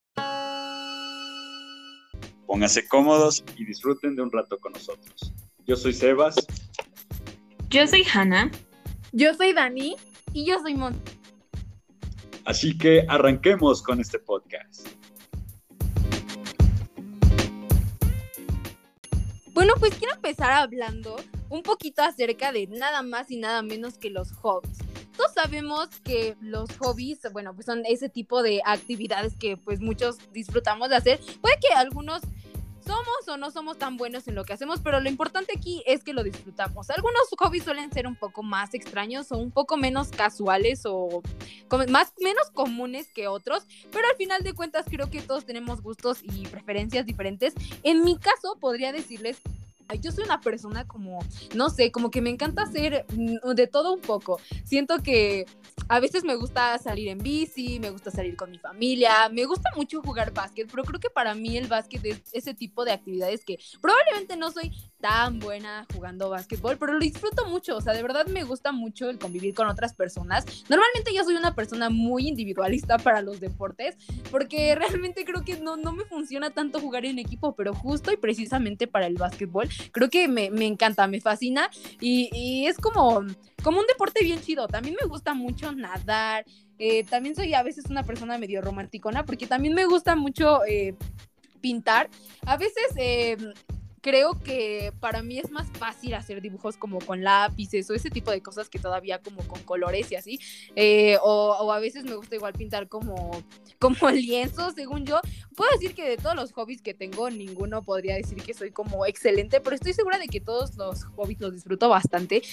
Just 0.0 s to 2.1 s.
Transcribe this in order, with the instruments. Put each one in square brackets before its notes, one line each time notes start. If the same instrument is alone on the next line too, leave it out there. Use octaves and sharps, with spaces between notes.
[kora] C#4 [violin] E6 F#6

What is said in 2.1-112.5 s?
Pónganse cómodos y disfruten de un rato con nosotros. Yo soy Sebas. Yo soy Hannah. Yo soy Dani. Y yo soy Mon. Así que arranquemos con este podcast. Bueno, pues quiero empezar hablando un poquito acerca de nada más y nada menos que los hobbies. Todos sabemos que los hobbies, bueno, pues son ese tipo de actividades que pues muchos disfrutamos de hacer. Puede que algunos somos o no somos tan buenos en lo que hacemos, pero lo importante aquí es que lo disfrutamos. Algunos hobbies suelen ser un poco más extraños o un poco menos casuales o más menos comunes que otros, pero al final de cuentas creo que todos tenemos gustos y preferencias diferentes. En mi caso podría decirles yo soy una persona como, no sé, como que me encanta hacer mm, de todo un poco. Siento que a veces me gusta salir en bici, me gusta salir con mi familia, me gusta mucho jugar básquet, pero creo que para mí el básquet es ese tipo de actividades que probablemente no soy tan buena jugando básquetbol, pero lo disfruto mucho, o sea, de verdad me gusta mucho el convivir con otras personas. Normalmente yo soy una persona muy individualista para los deportes, porque realmente creo que no, no me funciona tanto jugar en equipo, pero justo y precisamente para el básquetbol, creo que me, me encanta, me fascina y, es como, como un deporte bien chido. También me gusta mucho nadar, eh, también soy a veces una persona medio romanticona, porque también me gusta mucho... Eh, pintar. A veces eh, creo que para mí es más fácil hacer dibujos como con lápices o ese tipo de cosas que todavía como con colores y así. Eh, o, a veces me gusta igual pintar como, como lienzo, según yo. Puedo decir que de todos los hobbies que tengo, ninguno podría decir que soy como excelente, pero estoy segura de que todos los hobbies los disfruto bastante.